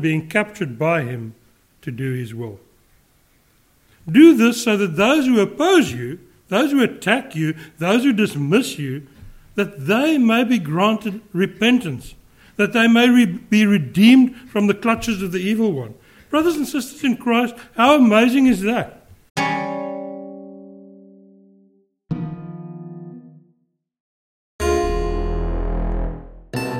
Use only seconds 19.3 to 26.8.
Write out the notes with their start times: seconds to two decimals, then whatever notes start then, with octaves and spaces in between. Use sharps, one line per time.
19.37 G3 C#4 C#5
22.11 D#3 F3 B3
24.60 D2 G#3 F4
24.83 E1
26.54 C2 B2 A5